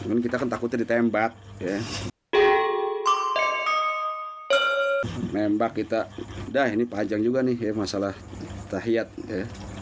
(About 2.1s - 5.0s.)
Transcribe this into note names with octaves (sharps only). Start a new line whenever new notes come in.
F#4 G#4 A4 G5
C6 D6
D#5 C#7
D#6 C#7
C#5 F6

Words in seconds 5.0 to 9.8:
Nembak kita dah ini panjang juga nih ya masalah tahiyat ya.